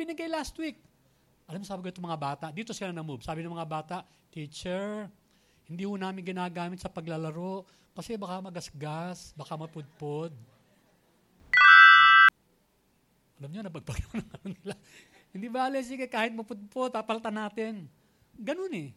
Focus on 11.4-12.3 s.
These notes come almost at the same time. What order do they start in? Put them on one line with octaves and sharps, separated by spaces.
B6 F#6 D6 G6 E6